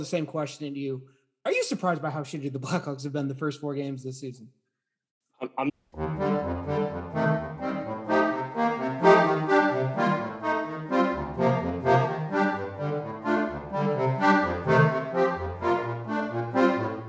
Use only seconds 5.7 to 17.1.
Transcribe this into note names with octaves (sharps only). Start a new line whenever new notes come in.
D#2
D3 G3
F2
D3 G3
F2
C3 D#3 A3
D#2
D#3 G3 C4
A2
F3 A3 D#4 G4
C3
D#3 A#3
C3
F3 A3 D#4 G4
D#3
G3 D4 G4
C3
D#3 G3 A#3 F4
A2
A3 D#4
D#3
G3 C4 F4
D2
C3 F3 A#3
F2
C3 F3 A#3
D#3
G3 D4 G4
G2
D3 G3
A2
A3 D4 F4
D2
D3 G3
C3
G3 D4 G4
F2
C3 D#3 A3
C3
F3 C4 G4
F2
C3 G3 A#3 F4
A#2
A3 D4
A#2
G3 C4 F4
A2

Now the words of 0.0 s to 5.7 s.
the same question at you. Are you surprised by how shitty the Blackhawks have been the first four games this season? I'm-